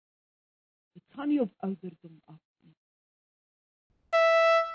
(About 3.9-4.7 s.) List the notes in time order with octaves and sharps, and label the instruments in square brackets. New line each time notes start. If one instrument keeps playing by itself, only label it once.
[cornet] E5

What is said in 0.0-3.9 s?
Dit gaan nie op ouderdom af nie.